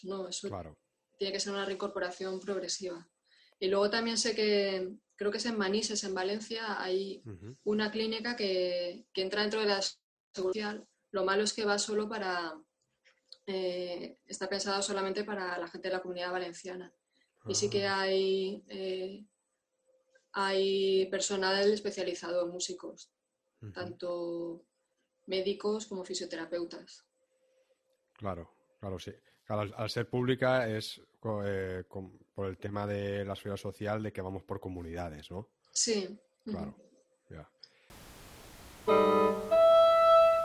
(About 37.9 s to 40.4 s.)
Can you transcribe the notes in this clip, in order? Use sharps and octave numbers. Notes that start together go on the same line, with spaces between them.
G#2 G3 A4 D#5 B5
E5